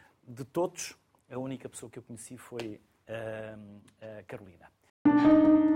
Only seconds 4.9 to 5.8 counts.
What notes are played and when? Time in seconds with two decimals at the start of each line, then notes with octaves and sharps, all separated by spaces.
5.05 D4
5.25 D#4
5.44 D#4